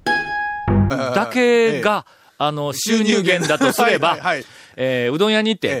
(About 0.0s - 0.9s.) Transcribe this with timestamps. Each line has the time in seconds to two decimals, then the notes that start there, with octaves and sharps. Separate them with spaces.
0.06 G#5
0.68 G1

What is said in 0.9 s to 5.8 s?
だけが、あの、収入源だとすればはえーうどん屋に行って、ええ。